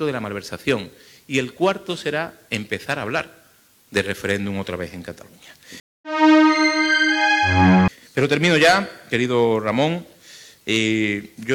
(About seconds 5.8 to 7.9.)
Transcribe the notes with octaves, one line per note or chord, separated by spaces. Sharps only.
D#4
C7
G6
G#5
F#2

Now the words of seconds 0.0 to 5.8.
de la malversación. Y el cuarto será empezar a hablar de referéndum otra vez en Cataluña.